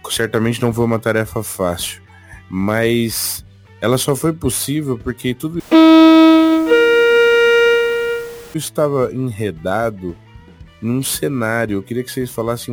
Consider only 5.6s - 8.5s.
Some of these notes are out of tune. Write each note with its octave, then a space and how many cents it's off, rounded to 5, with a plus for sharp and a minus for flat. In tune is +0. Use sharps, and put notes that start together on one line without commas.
E4 -45
A#4 +15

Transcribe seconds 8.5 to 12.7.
isso estava enredado num cenário. Eu queria que vocês falassem